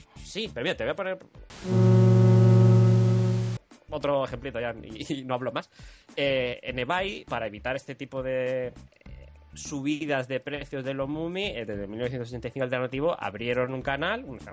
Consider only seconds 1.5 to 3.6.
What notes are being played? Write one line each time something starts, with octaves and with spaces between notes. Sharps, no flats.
A#2 F#3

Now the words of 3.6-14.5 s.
otro ejemplito ya y, no hablo más. Eh, en eBay, para evitar este tipo de subidas de precios de los Mumi, eh, desde 1965 alternativo, abrieron un canal,